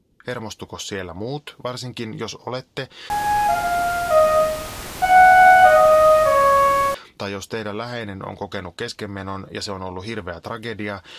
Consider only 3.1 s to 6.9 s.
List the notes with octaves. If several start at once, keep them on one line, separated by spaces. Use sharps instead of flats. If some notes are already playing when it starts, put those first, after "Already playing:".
Already playing: G#5
F5
D#5
F#5
D#5
C#5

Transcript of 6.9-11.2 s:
tai jos teidän läheinen on kokenut keskenmenon ja se on ollut hirveä tragedia